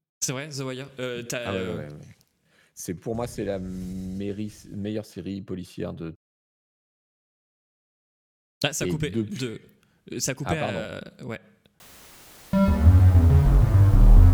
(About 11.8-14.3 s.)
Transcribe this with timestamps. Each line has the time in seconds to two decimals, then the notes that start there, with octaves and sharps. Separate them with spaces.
12.53 G3
12.68 D#2
12.85 F#2
12.99 F#2
13.15 E2
13.30 C#3
13.45 F#1
13.62 A2
13.74 G2
13.92 D#1
14.16 F2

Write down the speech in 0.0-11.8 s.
C'est vrai, The Wire? Euh, Ah ouais, ouais, ouais. C'est pour moi, c'est la meilleure série policière de. Ah, ça Et coupait. depuis- De... Ça coupait. Ah, euh, Ouais.